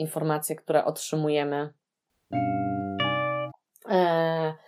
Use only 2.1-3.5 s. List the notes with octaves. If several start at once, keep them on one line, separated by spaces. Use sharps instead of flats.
G2 B2 C#4 D4 F5 C#7 E7
C3 D#4 D5 G#5